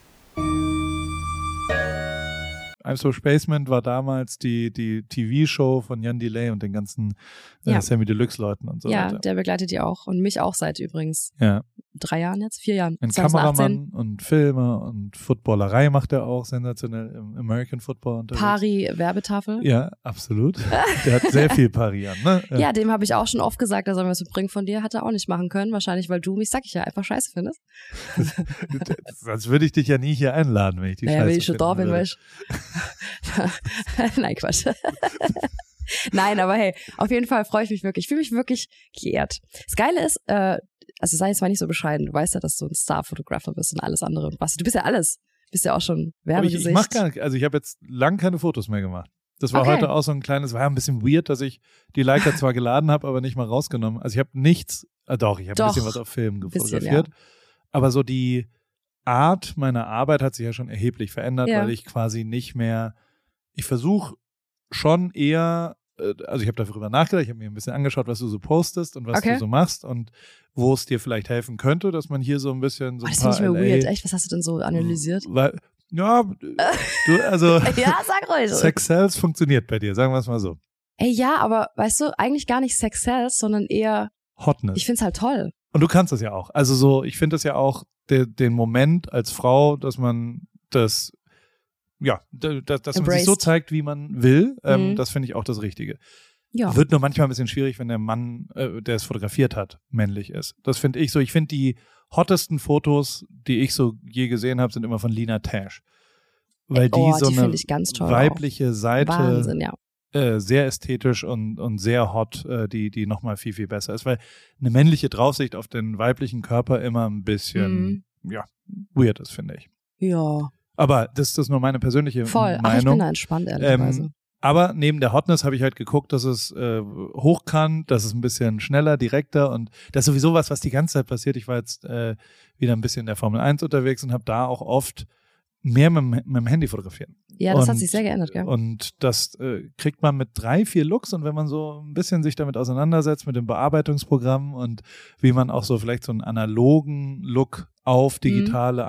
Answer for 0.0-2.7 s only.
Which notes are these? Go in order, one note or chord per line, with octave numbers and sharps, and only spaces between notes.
E1 D#3 D#4 D6
D#2 C#5 D#5 F#5